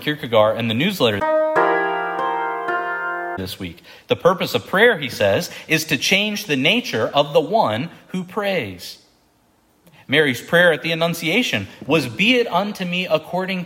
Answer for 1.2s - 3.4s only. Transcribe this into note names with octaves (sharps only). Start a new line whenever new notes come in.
D#4
F3 E4 G4 A#4
C5
F4